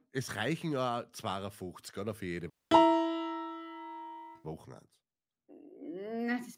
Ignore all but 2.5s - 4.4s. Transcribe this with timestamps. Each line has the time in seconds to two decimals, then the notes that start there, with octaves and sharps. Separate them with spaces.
2.71 E4 A#5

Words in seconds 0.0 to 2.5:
es reichen ja 52 oder für jede